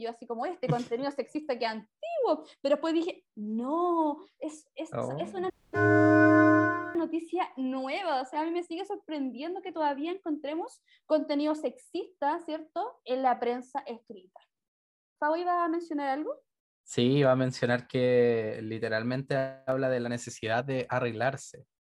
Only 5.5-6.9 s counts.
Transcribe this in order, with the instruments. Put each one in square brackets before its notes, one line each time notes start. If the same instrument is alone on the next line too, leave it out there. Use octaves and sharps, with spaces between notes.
[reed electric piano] A2 G#4 [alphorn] D#4 [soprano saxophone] F4 [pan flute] F#6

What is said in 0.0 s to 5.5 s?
yo, así como este contenido sexista que antiguo. Pero después dije, no, es, es, es una oh.